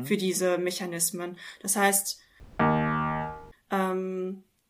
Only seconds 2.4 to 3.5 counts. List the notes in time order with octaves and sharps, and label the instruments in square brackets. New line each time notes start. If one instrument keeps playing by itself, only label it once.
[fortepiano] D#2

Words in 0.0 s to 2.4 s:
für diese Mechanismen. Das heißt,